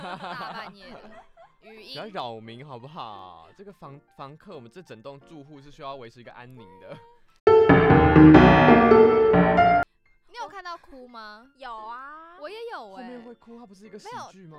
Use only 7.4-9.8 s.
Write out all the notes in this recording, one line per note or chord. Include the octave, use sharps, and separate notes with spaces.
A4
A1
D#2
D#3
B1
A#3
A4
A#1
F5